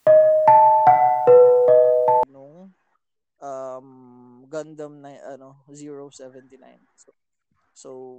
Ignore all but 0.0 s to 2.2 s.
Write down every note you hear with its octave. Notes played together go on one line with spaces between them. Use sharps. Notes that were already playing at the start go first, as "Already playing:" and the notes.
D#5
A5
F#5
B4
D#5
A5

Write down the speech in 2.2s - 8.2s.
nung um, Gundam na ano 079. So, so